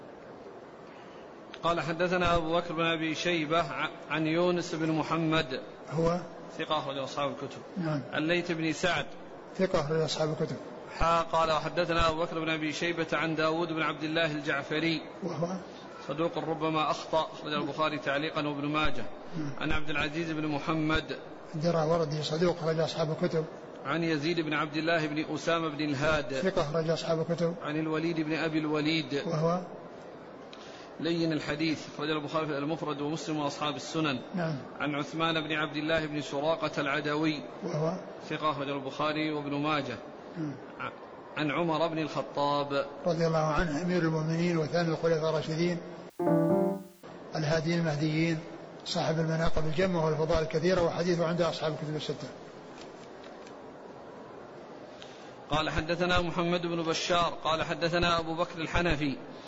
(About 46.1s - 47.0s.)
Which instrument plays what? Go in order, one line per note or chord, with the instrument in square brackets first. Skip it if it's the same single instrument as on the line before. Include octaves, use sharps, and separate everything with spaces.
[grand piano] F3
[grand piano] E3 [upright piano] D4
[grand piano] F3 [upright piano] G3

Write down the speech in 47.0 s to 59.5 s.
الهاديين المهديين صاحب المناقب الجمة والفضائل الكثيرة وحديثه عند أصحاب الكتب الستة. قال حدثنا محمد بن بشار قال حدثنا أبو بكر الحنفي